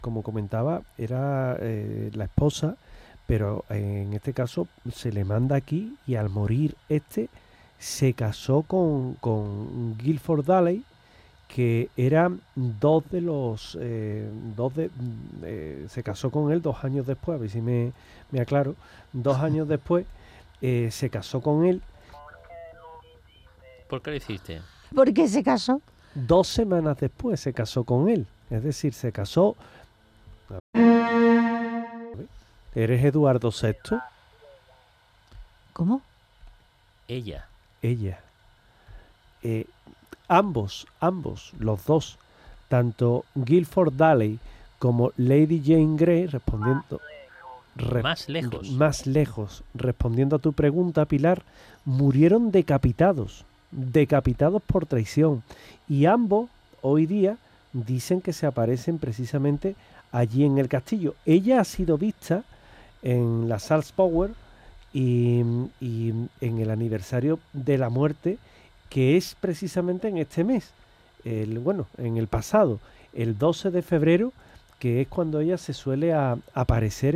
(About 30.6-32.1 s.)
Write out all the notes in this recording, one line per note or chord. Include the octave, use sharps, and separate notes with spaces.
A#3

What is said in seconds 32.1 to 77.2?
ver, ¿eres Eduardo VI? ¿Cómo? Ella. Ella. Eh, ambos, ambos, los dos, tanto Guilford Dalley como Lady Jane Grey, respondiendo. más lejos. Más lejos. Respondiendo a tu pregunta, Pilar, murieron decapitados. Decapitados por traición. Y ambos, hoy día, dicen que se aparecen precisamente allí en el castillo. Ella ha sido vista en la Sals Power y, en el aniversario de la muerte que es precisamente en este mes, bueno, en el pasado, el 12 de febrero, que es cuando ella se suele aparecer